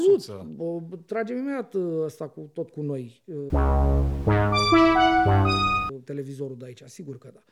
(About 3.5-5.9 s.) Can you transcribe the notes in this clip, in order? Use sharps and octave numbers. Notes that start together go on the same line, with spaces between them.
C#2
G#2
D6
E4
F#5
G2
D#6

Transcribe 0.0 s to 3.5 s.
măsuță. O, Tragem imediat uh, ăsta cu, tot cu noi, uh,